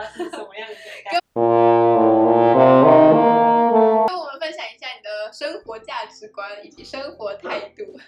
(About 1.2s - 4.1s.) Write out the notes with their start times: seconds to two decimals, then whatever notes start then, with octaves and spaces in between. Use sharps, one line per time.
1.36 A#2
1.95 A2
2.25 A#2
2.54 C3
2.83 D#3
3.13 A#3
3.72 A3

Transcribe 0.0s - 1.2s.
是什么样子的感觉？